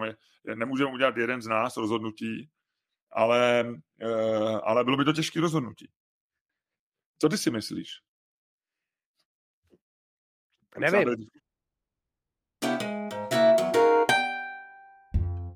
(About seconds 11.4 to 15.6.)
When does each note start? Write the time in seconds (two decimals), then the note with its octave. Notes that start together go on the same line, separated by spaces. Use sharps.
12.62 C#3 B3 D4 E4 G4 C#5
12.80 G#3
13.11 G#2
13.31 C#3 A#3 E4 F#4 E5
13.58 E2 F#3
13.74 C#4 D#4 F#4 G#4 A#4 F5
14.09 G5
15.14 F2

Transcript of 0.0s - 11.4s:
My nemůžeme udělat jeden z nás rozhodnutí, ale, uh, ale bylo by to těžké rozhodnutí. Co ty si myslíš? Nevím.